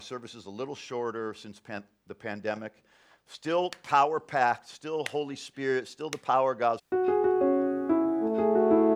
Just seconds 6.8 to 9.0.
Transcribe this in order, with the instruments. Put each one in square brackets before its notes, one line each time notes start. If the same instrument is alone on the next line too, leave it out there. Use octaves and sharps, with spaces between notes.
[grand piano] F#4
G#4
F#4
C#4
E4
[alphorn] A3
[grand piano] G#4
F#4
E4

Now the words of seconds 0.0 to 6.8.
services a little shorter since pan, the pandemic. Still power packed, still Holy Spirit, still the power of God,